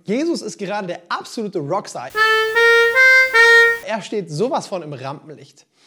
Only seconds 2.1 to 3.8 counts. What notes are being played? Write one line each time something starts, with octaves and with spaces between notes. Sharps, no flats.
A4
A#4
C5
A#4